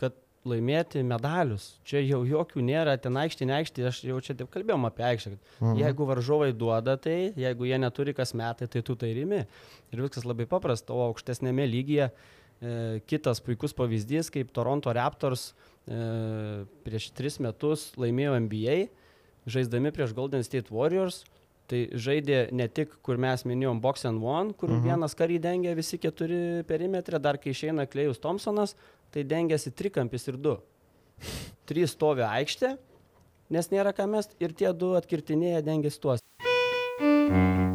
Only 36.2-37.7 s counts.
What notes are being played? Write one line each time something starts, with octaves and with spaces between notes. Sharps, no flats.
B4
D4
F#2